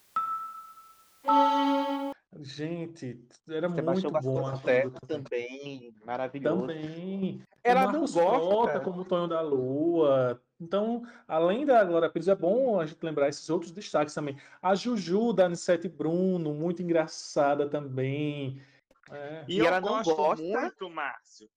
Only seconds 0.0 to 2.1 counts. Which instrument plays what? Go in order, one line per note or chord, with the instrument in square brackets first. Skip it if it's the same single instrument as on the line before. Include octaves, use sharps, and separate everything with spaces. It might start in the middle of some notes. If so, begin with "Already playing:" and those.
[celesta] E6
[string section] C#4 [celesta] A5 E6